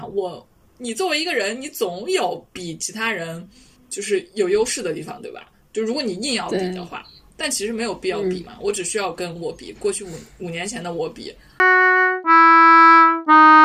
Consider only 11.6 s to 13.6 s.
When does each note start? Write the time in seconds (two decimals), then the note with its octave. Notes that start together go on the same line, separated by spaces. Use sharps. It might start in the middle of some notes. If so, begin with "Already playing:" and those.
Already playing: F#4
12.27 E4
13.28 D#4